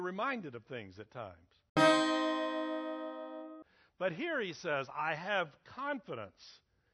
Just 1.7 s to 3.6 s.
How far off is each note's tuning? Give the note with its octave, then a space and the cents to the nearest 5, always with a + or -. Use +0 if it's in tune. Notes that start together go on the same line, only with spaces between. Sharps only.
C4 -10 D#4 +15